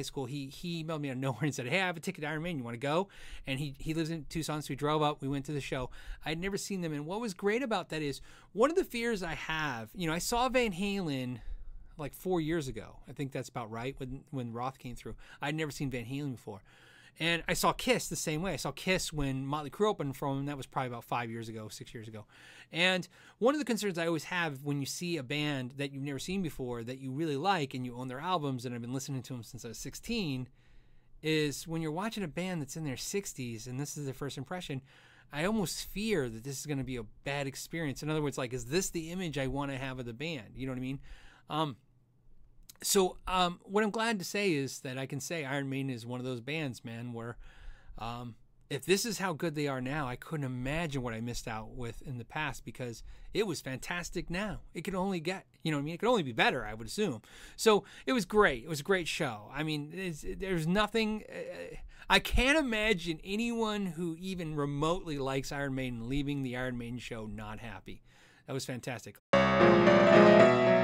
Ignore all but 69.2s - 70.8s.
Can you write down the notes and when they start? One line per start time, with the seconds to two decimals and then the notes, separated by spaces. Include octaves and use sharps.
69.33 C2 C#5
69.60 A#2 F3 G#3
69.86 C2 D5
70.00 D5
70.07 E5
70.12 A#2 F3 G#3 D#5
70.26 D#5
70.40 B2 E5
70.67 F#3